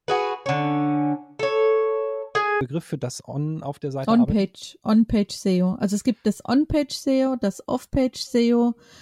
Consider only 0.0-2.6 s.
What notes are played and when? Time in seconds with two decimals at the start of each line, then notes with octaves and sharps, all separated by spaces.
0.08 F#4 G#4 B4
0.46 D3 C#4
1.39 A4 C#5
2.35 G#4 G#5